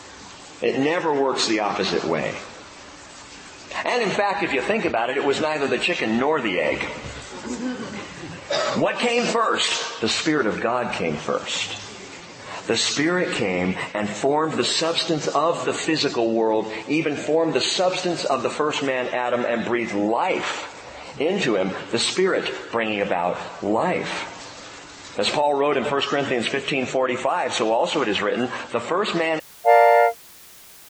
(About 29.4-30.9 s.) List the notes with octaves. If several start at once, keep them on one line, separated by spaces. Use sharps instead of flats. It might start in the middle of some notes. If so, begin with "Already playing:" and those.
A#4 D5 F5 A5